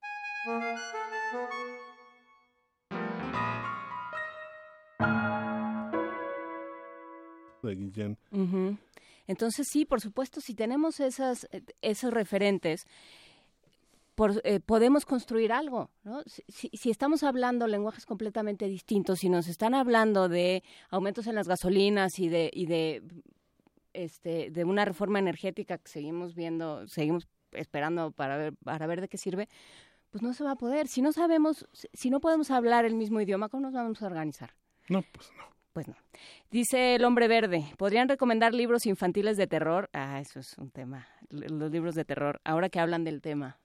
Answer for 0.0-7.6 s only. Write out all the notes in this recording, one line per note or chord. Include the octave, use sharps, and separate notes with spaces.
G#5
G#5
G#5
A#3
F5
F#6
A4
A5
B3
C#6
F3 G3 A3 B3 A#4
D#2 C4
A#1 B5 D#6 A#6
C6 C#6 F6
B5
D#5 E6 A#6
A2 D#5 G#5 F6
E4 B4 C#5